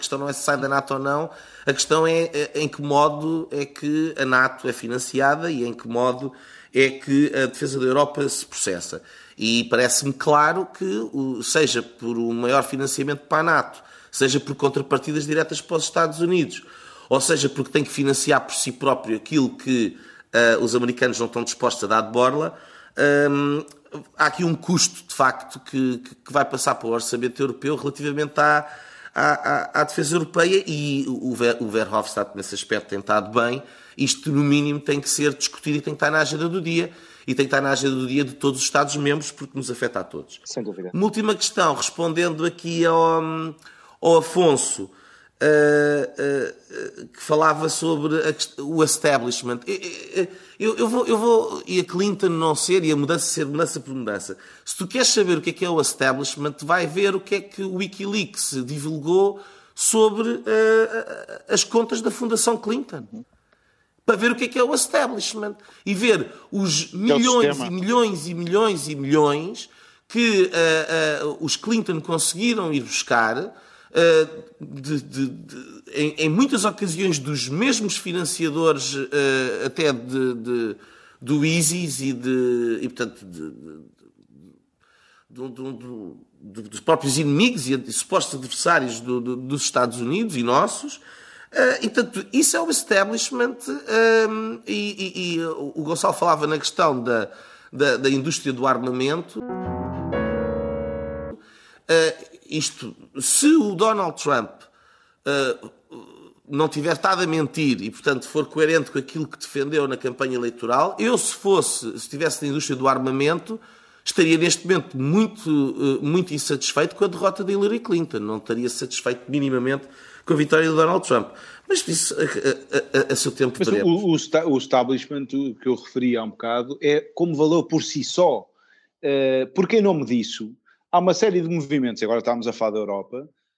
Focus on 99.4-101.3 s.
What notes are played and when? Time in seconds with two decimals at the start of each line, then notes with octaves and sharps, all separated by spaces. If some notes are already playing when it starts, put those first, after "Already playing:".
Already playing: B3
99.49 F#3
99.65 F2
99.81 C3
99.97 E3
100.12 D2 B4 C#5
100.29 A#3